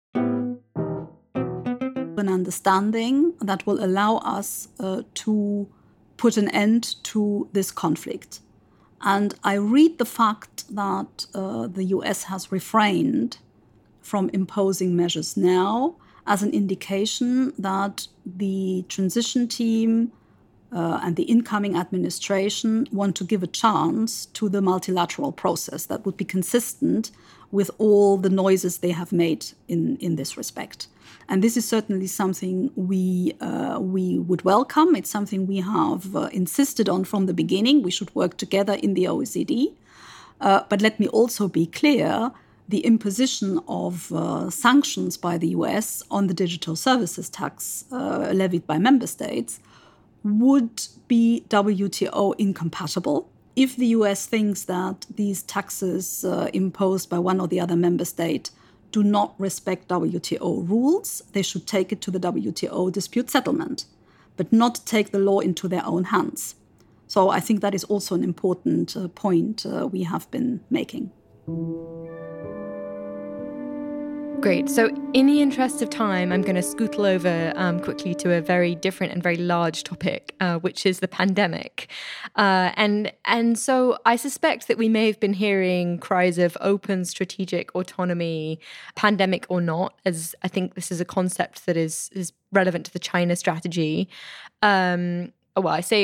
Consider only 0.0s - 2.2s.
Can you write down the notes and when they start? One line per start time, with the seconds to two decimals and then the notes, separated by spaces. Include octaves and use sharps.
0.15 A2 G3 B3 C4 E4 G4
0.76 E1 E2 D#3 G3 D#4
1.35 E2 B2 F#3 C4
1.66 B3
1.81 C4
1.96 E3 C4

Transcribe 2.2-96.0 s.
an understanding that will allow us uh, to put an end to this conflict. And I read the fact that uh, the US has refrained from imposing measures now as an indication that the transition team uh, and the incoming administration want to give a chance to the multilateral process that would be consistent with all the noises they have made in, in this respect. And this is certainly something we uh, we would welcome. It's something we have uh, insisted on from the beginning. We should work together in the OECD. Uh, but let me also be clear: the imposition of uh, sanctions by the US on the digital services tax uh, levied by member states would be WTO incompatible. If the US thinks that these taxes uh, imposed by one or the other member state do not respect WTO rules, they should take it to the WTO dispute settlement, but not take the law into their own hands. So I think that is also an important uh, point uh, we have been making. Great. So, in the interest of time, I'm going to scootle over um, quickly to a very different and very large topic, uh, which is the pandemic. Uh, and and so, I suspect that we may have been hearing cries of open strategic autonomy, pandemic or not, as I think this is a concept that is is relevant to the China strategy. Um, well, I say